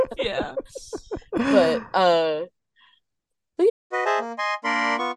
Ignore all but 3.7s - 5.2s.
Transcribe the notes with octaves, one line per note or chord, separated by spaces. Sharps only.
F#4 B4 D#5
G#4 C5 D#5 E5 A5
A#3
D#5 G#5 C6
A#3 D4 A#4 D5 B5 C6
B3 F4 C#6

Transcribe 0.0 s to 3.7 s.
yeah. but uh, but